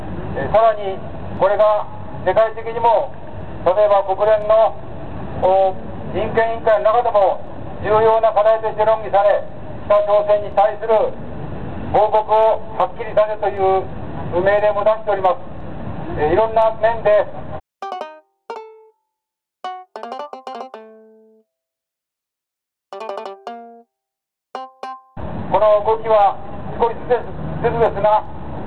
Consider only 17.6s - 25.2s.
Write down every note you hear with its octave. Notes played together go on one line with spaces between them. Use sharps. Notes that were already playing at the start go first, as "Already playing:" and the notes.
G4
F#4
D#4
A#4
A4
F#4
A3
A#3
C4
D4
C4
C4
A#3
C4
A3
G3
A3
G3
A3
G3
A#3
C4
C4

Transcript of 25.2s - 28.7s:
この動きは少しずつずつですが、